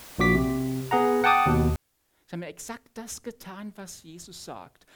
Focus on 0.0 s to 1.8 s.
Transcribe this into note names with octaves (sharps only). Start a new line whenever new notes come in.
A#1 A#2 F#4 D6 B6
C3
B3 G#4 F#5 A#5
F#5 G5 A5 D6 D#6
D#2 B2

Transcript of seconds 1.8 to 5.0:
Sie haben ja exakt das getan, was Jesus sagt.